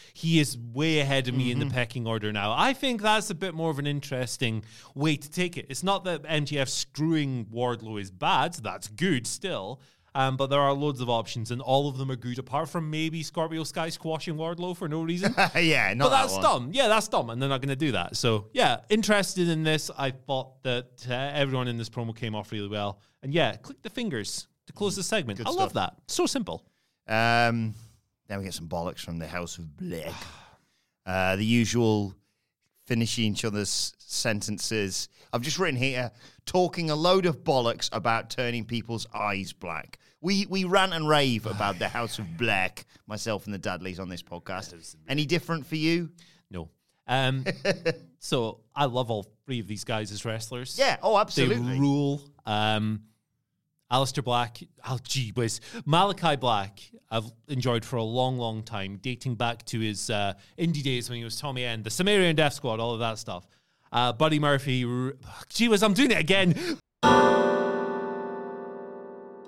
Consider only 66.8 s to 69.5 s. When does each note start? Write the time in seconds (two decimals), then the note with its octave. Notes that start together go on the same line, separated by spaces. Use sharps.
67.03 C#3 F3 G3 A#3 B3 D4